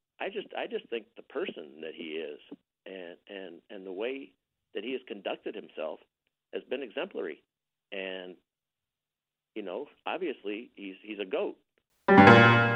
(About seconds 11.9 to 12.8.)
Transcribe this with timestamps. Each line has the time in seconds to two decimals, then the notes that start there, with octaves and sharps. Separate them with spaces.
12.08 G3
12.18 G2
12.27 A#2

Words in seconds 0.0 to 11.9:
I just I just think the person that he is and and and the way that he has conducted himself has been exemplary. And you know, obviously he's he's a goat,